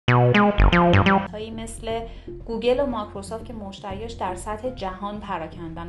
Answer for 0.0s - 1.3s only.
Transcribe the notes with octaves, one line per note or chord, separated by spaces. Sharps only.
B2
G#3
G1
F3
G2
G3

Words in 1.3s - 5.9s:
هایی مثل گوگل و مایکروسافت که مشتریاش در سطح جهان پراکندن